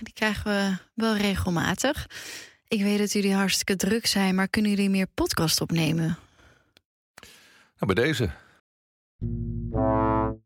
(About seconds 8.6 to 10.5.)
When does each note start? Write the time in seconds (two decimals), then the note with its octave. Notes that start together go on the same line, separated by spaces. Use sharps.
9.21 G#1 A#2
9.74 B1 A2 G3 C4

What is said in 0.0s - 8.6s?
Die krijgen we wel regelmatig. Ik weet dat jullie hartstikke druk zijn, maar kunnen jullie meer podcast opnemen? Nou, bij deze